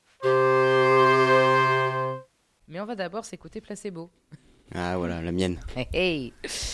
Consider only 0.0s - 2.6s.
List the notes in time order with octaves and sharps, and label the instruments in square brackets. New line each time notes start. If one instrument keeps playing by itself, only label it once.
[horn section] C3 C5 [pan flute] G4